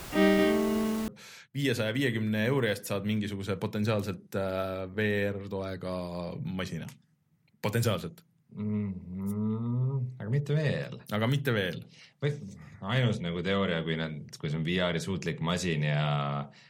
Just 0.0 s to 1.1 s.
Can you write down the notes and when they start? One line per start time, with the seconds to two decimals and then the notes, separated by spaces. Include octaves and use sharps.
0.13 G3 D#4 G4
0.45 A3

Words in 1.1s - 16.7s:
viiesaja viiekümne euri eest saad mingisuguse potentsiaalselt VR-toega masina, potentsiaalselt mm. -hmm. aga mitte veel. aga mitte veel. ainus nagu teooria, kui nad, kui see on VR-i suutlik masin ja,